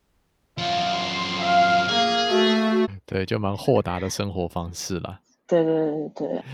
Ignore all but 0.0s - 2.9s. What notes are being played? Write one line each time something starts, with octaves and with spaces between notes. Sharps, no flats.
F#2 F3 F4
C6
F5
A#3 G#4
A3 F#4